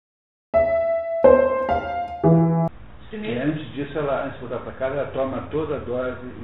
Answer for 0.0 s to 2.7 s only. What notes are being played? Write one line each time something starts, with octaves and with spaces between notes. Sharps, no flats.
E5
C5
F5
E3